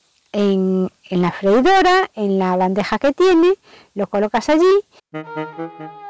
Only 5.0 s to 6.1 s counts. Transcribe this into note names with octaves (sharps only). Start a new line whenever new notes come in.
D#3
A#4
D#3
E3 G#4
D#3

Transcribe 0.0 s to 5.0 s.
en, la freidora, en la bandeja que tiene, lo colocas allí